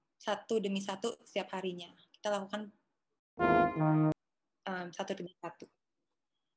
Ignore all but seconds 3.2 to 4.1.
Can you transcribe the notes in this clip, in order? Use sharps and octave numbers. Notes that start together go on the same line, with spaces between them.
G#1 E2 A#3 F4
D#3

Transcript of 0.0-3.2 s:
satu demi satu setiap harinya. Kita lakukan